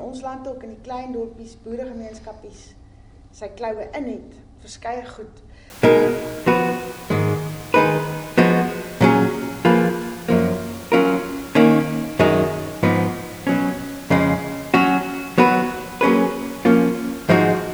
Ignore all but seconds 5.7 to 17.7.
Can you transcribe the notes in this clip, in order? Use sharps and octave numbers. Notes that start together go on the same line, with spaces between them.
B2 G#3 D#4 A#4
F3 B3 F#4 B4
G#2 D#3 G#3
D#3 G#3 D#4 G#4 B4
F3 G#3 B3 F#4
A#2 F#3 C#4 G#4
F3 A#3 F4 G#4 B4
F#2 F3 A#3
F#3 C#4 F4 A#4
D#3 A#3 C#4
F#2 D#3 G#3 D#4
G#2 F3 B3 D#4
B2 F#3 C#4
F2 C#3 G#3
F#3 C#4 F#4
F#3 B3 F#4 B4
F#3 A#3 C#4 G#4 B4
F3 A#3 C#4 F4
G#2 F3 G#3 D#4 F#4